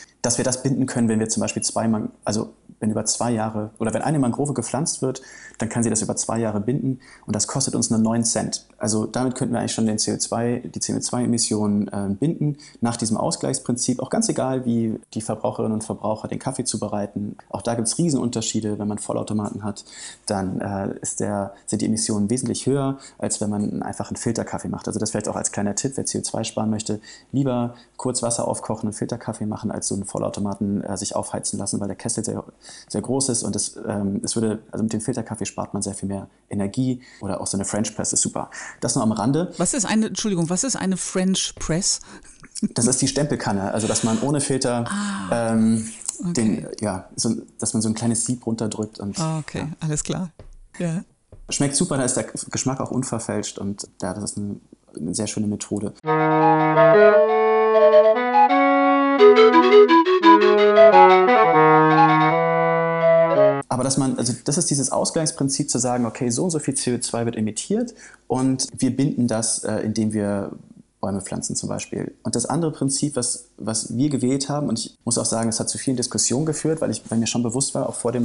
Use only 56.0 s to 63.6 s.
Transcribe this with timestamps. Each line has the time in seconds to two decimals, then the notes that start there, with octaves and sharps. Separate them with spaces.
56.07 D#3 F#5
56.19 F#5
56.30 F#5
56.41 G#5
56.59 F#5
56.76 D#3 E5
56.94 G#3 E5
57.11 A3 D#5
57.28 F#5
57.73 E5
57.80 D#5
57.92 D#5
58.03 E5
58.15 B3 F#5
58.33 G#5
58.49 C#4 F#5
59.18 B3 G#4
59.36 A4
59.53 E4
59.62 F#4
59.71 G#4
59.88 E4
60.05 F#4
60.22 G#3 E4
60.41 F#4
60.57 G#4
60.76 E5
60.92 F#3 G#5
61.09 F#5
61.27 B3 F#5
61.36 A3
61.44 E3
61.54 D#3
61.90 F#5
61.96 G#5
62.08 F#5
62.20 F#5
62.31 E3
63.01 E5
63.29 C#5
63.35 C#3 D#5